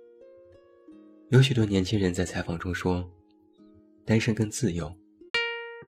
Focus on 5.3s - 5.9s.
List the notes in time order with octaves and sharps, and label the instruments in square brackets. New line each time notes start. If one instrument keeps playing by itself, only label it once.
[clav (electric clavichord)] A#4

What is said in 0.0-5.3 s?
有许多年轻人在采访中说，单身更自由，